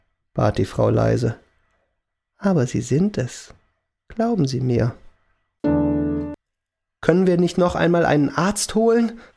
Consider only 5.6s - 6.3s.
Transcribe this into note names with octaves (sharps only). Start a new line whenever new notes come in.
E2 D3 A3 D4